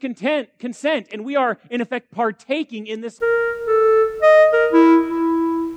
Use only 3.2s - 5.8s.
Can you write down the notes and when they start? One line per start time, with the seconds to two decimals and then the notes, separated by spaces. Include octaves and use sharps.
3.22 A#4
3.67 A4
4.22 D#5
4.53 A#4
4.73 E4
5.10 E4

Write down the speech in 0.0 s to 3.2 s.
content, consent, and we are, in effect, partaking in this